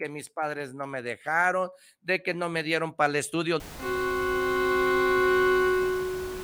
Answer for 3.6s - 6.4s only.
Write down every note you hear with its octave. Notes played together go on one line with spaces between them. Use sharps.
C4 F#4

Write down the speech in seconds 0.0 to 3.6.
que mis padres no me dejaron, de que no me dieron para el estudio.